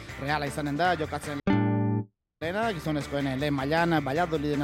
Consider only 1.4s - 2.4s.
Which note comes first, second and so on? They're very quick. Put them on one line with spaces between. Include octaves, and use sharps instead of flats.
G3 D4 A2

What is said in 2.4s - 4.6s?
lehena, gizonezkoen lehen mailan, Valladoliden